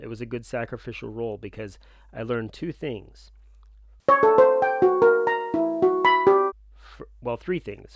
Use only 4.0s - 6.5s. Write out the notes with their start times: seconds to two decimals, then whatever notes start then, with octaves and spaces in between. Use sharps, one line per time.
4.09 C#5
4.23 A4
4.38 C5
4.62 G5
4.82 F#4
5.02 A#4
5.27 A#5
5.54 E4
5.82 F#4
6.05 B5
6.27 G4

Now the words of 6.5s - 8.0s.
Well, three things.